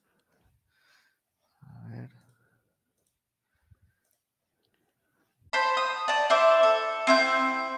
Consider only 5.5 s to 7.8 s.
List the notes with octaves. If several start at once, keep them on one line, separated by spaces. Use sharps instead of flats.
C5 A5 B5
D#6
D5 A5
E4 C5 E5 D6
A4
C4 E4 G6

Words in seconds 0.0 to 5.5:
A ver.